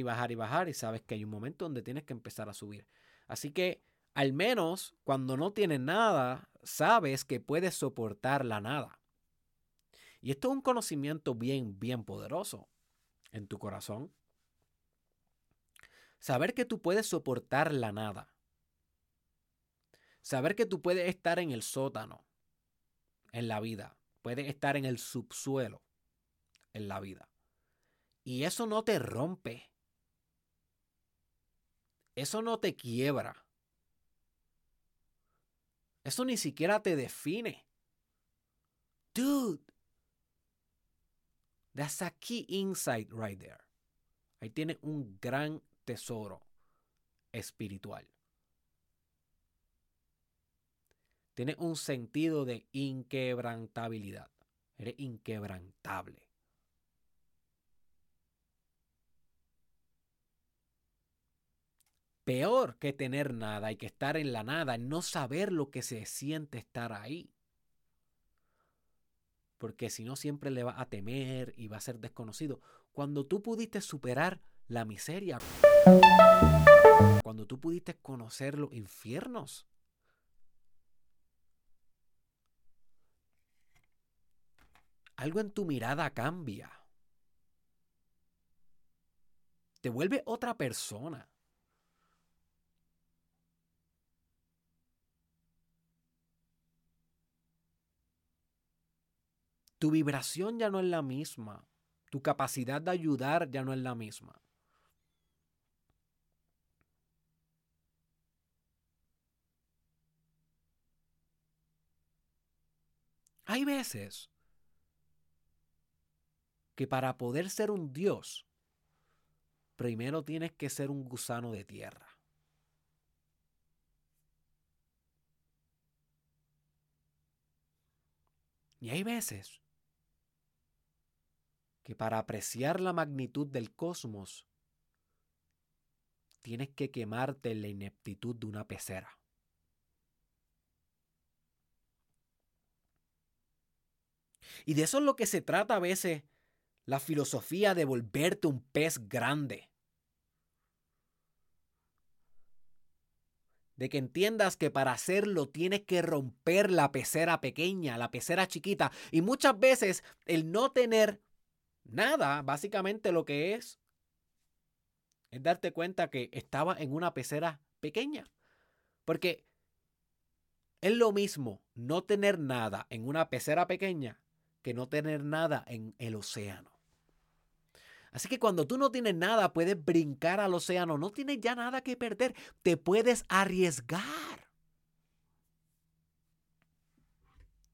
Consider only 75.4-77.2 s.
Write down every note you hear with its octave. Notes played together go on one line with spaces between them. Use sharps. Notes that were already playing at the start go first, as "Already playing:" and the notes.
D5
F#3
A5
E5
D#2
D5
A4
G#2